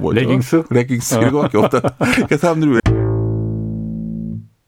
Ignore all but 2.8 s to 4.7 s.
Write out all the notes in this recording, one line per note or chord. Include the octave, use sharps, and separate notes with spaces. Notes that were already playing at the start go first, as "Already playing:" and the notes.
A1 A2